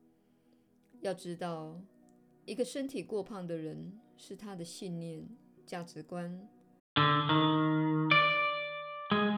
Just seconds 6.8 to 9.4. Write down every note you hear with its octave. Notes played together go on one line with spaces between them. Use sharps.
D3
D#3
D5
G#3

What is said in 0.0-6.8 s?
要知道，一个身体过胖的人是他的信念、价值观